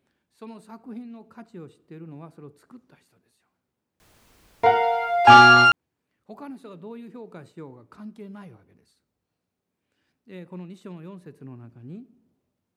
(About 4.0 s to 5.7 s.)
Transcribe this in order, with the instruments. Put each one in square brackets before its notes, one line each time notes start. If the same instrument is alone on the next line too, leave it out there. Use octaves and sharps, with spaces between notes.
[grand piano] A#4 F#5 [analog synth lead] F5
[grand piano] B2 F7 [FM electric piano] G#5 D6 [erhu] F6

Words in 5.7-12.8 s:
他の人がどういう評価しようが関係ないわけです。でこの2章の4節の中に